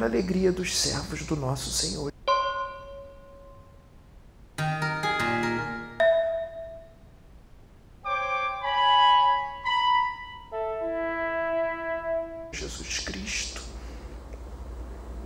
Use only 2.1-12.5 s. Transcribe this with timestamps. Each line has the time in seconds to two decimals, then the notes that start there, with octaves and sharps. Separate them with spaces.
2.28 C#5 C6
4.58 D#3
4.82 A#4
5.03 G#4
5.19 A#2
5.43 A#4
6.00 E5
8.05 C5 C#5 G5 D6
8.63 C#5 G#5 B5
9.64 A#5 B5
10.52 A4 E5
10.82 E4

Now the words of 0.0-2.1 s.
alegria dos servos do nosso Senhor